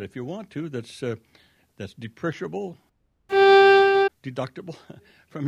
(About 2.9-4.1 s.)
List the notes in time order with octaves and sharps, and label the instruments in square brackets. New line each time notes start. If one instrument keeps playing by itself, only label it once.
[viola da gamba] G4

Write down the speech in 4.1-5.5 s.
deductible from